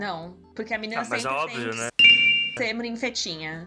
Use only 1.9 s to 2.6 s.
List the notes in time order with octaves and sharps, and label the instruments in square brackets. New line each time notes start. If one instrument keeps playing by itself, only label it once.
[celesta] F7
D7
F7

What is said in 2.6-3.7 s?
ser ninfetinha.